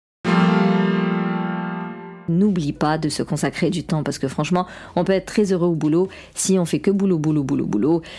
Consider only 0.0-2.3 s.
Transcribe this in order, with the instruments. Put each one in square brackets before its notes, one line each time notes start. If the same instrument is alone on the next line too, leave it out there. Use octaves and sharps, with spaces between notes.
[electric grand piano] F3 G3 A3 A#3 F4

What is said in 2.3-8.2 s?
n'oublient pas de se consacrer du temps parce que franchement, on peut être très heureux au boulot si on fait que boulot, boulot, boulot, boulot